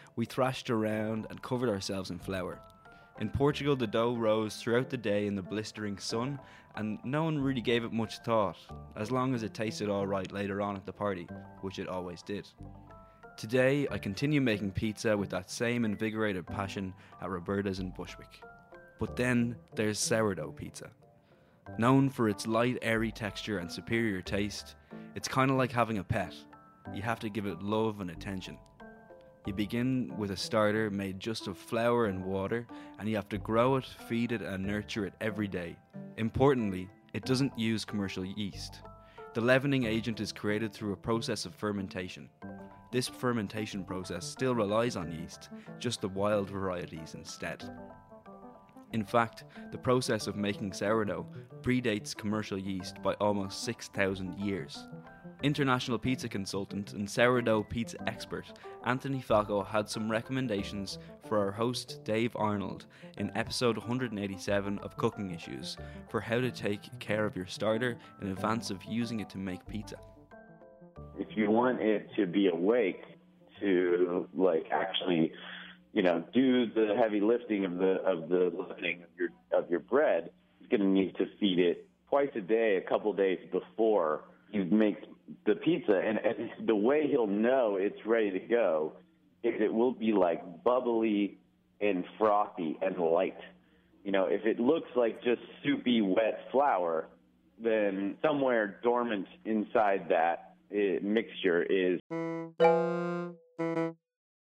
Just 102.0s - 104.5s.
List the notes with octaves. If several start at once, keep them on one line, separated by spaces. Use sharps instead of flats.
E3
F3 B4 E5 G#5
E3
E3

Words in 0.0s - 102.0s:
We thrashed around and covered ourselves in flour. In Portugal, the dough rose throughout the day in the blistering sun, and no one really gave it much thought, as long as it tasted alright later on at the party, which it always did. Today, I continue making pizza with that same invigorated passion at Roberta's in Bushwick. But then there's sourdough pizza. Known for its light, airy texture and superior taste, it's kind of like having a pet. You have to give it love and attention. You begin with a starter made just of flour and water, and you have to grow it, feed it, and nurture it every day. Importantly, it doesn't use commercial yeast. The leavening agent is created through a process of fermentation. This fermentation process still relies on yeast, just the wild varieties instead. In fact, the process of making sourdough predates commercial yeast by almost 6,000 years. International pizza consultant and sourdough pizza expert Anthony Falco had some recommendations for our host Dave Arnold in episode 187 of Cooking Issues for how to take care of your starter in advance of using it to make pizza. If you want it to be awake to like actually you know, do the heavy lifting of the of the leavening of your of your bread, he's going to need to feed it twice a day, a couple days before he makes the pizza. And, and the way he'll know it's ready to go is it will be like bubbly and frothy and light. You know, if it looks like just soupy, wet flour, then somewhere dormant inside that uh, mixture is